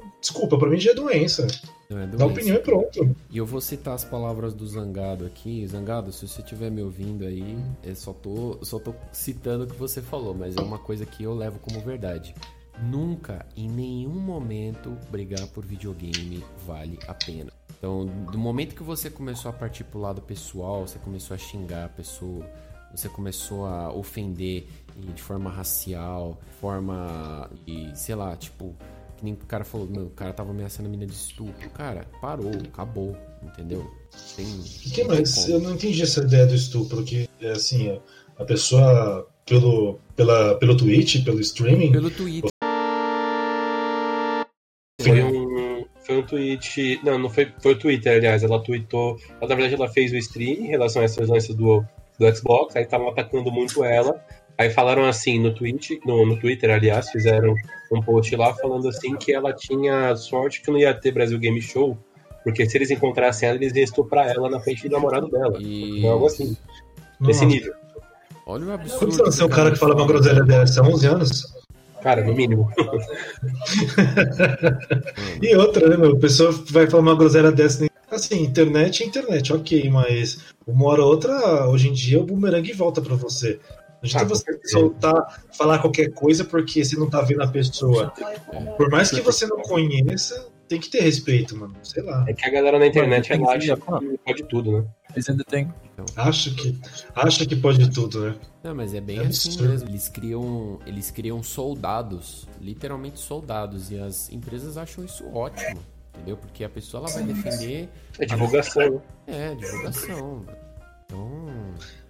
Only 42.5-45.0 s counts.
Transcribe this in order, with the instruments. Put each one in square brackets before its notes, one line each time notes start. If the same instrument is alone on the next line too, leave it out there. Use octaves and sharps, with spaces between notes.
[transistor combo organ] A#3 D4 A4 A#4